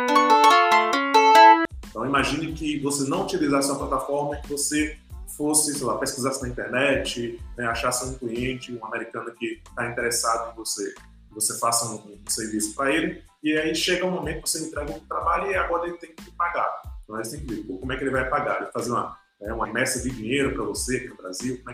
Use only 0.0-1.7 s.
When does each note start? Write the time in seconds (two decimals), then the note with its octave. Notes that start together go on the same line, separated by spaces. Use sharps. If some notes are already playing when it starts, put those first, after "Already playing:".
Already playing: B3
0.08 D4
0.16 C#6
0.30 A4
0.44 C#6
0.50 F4
0.72 A3 C6
0.93 C#4
1.14 A4
1.35 E4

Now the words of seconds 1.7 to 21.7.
Então, imagine que você não utilizasse a plataforma que você fosse, sei lá, pesquisasse na internet, né, achasse um cliente, um americano que está interessado em você, você faça um, um serviço para ele, e aí chega um momento que você entrega um trabalho e agora ele tem que pagar. Então, que ver como é que ele vai pagar. Ele fazer uma, né, uma remessa de dinheiro para você aqui no Brasil, como é